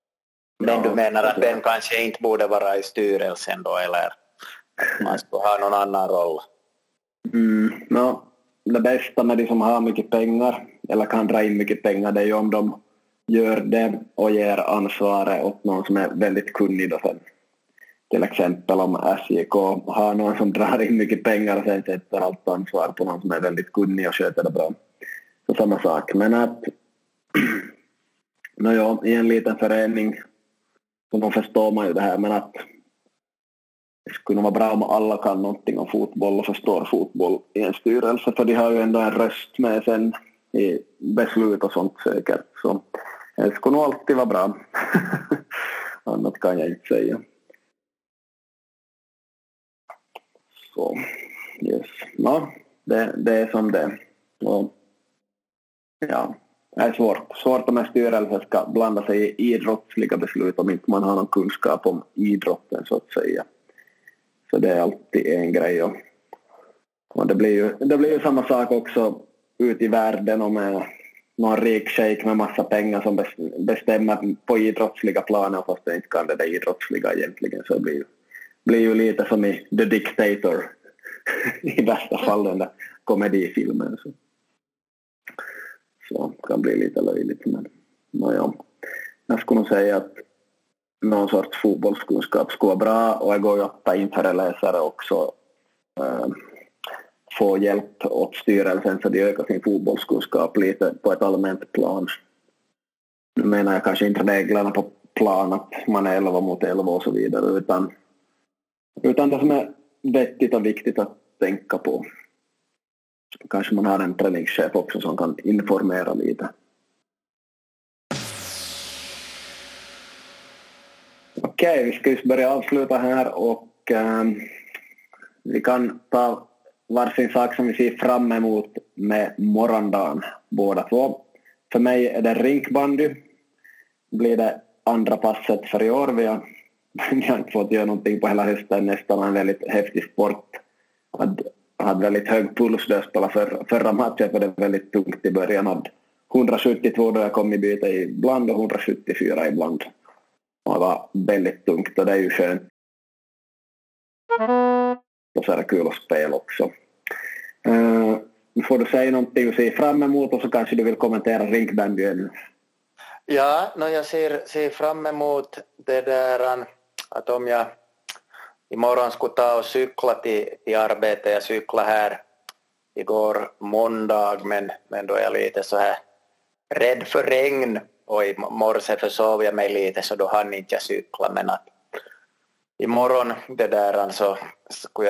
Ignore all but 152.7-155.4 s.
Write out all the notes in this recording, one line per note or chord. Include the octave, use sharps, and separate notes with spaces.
A#4
A3
B3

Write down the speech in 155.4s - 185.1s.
och så är det kul att spela också. Uh, får du säga någonting du ser fram emot och så kanske du vill kommentera rinkbandyn Ja, no, jag ser, ser fram emot det där att om jag imorgon skulle ta och cykla till, till arbetet, jag cyklade här igår måndag men, men då är jag lite så här rädd för regn och i morse försov jag mig lite så då hann inte jag cykla men att imorgon det där så alltså, skulle